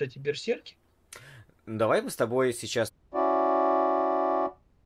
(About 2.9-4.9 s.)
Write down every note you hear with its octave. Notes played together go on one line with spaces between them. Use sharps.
C#4 E4 F#4 D5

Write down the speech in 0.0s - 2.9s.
эти берсерки. Давай мы с тобой сейчас